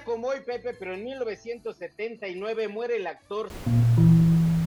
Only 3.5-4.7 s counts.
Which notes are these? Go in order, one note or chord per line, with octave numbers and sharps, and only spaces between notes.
A#2
E3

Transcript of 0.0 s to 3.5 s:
como hoy, Pepe, pero en 1979 muere el actor